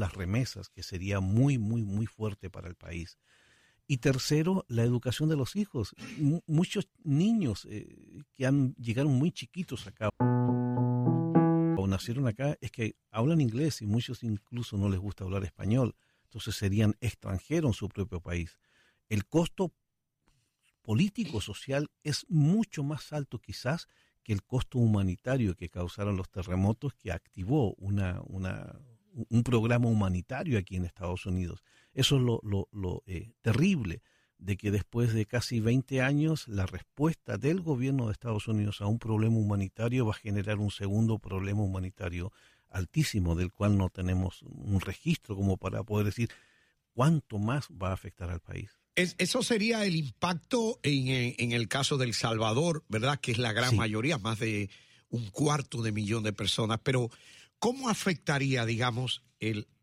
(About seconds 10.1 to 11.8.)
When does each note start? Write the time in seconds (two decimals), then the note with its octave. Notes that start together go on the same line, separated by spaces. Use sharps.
10.20 B2
10.48 B2
10.77 B2
11.06 E3
11.35 E3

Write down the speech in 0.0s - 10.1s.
las remesas, que sería muy, muy, muy fuerte para el país. Y tercero, la educación de los hijos. muchos niños eh, que han llegaron muy chiquitos acá